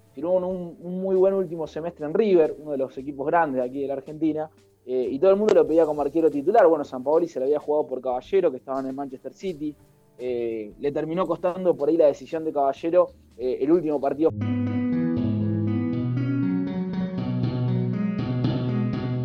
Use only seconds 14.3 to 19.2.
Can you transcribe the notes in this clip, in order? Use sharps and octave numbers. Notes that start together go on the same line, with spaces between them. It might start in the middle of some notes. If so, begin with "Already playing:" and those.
Already playing: G#2
B3
B3
E3
G#2
E3
B3
B2
C#4
F#3
F#3
F#3
B2
B2
F#3
G#3
B2
B2
G#3
B2